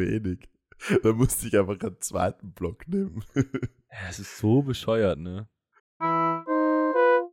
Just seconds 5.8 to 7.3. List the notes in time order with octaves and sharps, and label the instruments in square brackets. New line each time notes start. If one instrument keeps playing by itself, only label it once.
[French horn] E3 [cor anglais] E4
[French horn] D#4 [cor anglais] C5
[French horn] F4 [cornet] B4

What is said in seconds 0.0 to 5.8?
wenig. Da musste ich einfach einen zweiten Block nehmen. Es ist so bescheuert, ne?